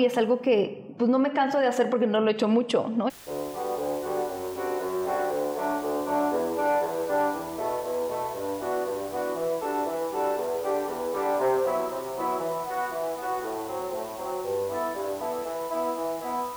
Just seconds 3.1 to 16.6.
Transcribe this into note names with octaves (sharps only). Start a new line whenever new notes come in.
D2
D3 G3 B3 F#4
D2
D3 G3 B3 F#4
F#2
D3 G3 C4 F#4
F#2
D3 G3 C4 F#4
D2
D3 F#3 A3 D4
D2
D3 F#3 A3 D4
E2
D3 G3 D4
E2
D3 G3 D4
E2
B2 A3
E2
B2 A3
G2
E3 B3 D4 F#4
G2
E3 B3 D4 F#4
E3
G3 D4 F#4 A4
E3
G3 D4 F#4 A4
E2
D3 G3 D4 G4
E2
D3 G3 D4 G4
C3
F#3 B3 E4
C3
F#3 B3 E4
E3
B3 F#4
E3
B3 F#4
A2
F#3 C4
A2
F#3 C4
G2
E3 B3 E4 A4
G2
E3 B3 E4 A4
E3
B3 E4
E3
B3 E4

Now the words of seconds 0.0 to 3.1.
Y es algo que pues no me canso de hacer porque no lo he hecho mucho, ¿no?